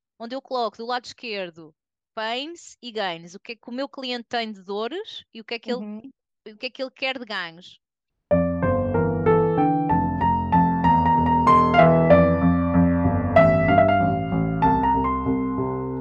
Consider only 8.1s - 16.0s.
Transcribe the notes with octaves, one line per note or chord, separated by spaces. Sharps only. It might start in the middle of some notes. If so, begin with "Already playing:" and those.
F2 D5
G1 C5
E3 A#4
E3 A4
D3 G5
F1 A5
F1 A#5
F2 A5
E2 A#5
A#5
E1
A#5
E1 C6
F5
E3 E5
F2 D5
F2
F2
G1
A1 E5
G2 F5
E5
F5
A1
A1
C2 A5
A#5
C2
C6
C2
C3